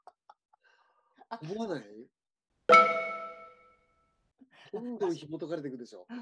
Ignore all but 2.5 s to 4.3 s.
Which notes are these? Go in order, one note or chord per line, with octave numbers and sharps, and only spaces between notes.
B4 E5 E6 C#7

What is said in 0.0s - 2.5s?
思わない？